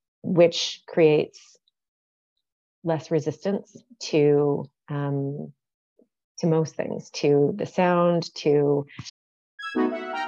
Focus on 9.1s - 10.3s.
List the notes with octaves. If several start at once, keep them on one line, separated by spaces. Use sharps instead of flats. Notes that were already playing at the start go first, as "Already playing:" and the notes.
E6 G#6
A3 B3 D#4 F#4
E5 F#5
G5 A#5 F6